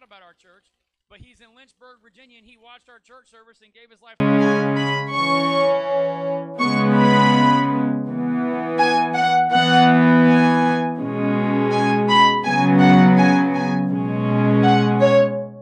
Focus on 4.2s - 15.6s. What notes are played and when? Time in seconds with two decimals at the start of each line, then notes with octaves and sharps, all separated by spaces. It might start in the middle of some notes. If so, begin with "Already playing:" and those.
Already playing: C#3 G#3 C#4
4.40 G#5
4.77 B5
5.13 E3 C#4 C#6
6.59 C#3 G#3 B3 C#6
6.96 B5
8.06 E3 B3
8.79 G#5
9.15 F#5
9.51 E3 B3 F#5
10.25 G#5
10.97 B2 G#3 C#4
11.71 G#5
12.08 B5
12.44 C#3 F#3 B3 G#5
12.80 F#5
13.17 G#5
13.53 G#5
13.90 B2 G#3 C#4
14.64 F#5
15.01 C#5